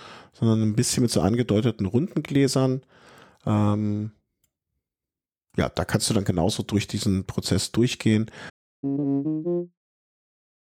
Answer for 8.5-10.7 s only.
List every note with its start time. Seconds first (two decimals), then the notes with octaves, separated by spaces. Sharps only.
8.83 C#3
8.98 D3
9.04 C#3
9.25 D#3
9.45 F3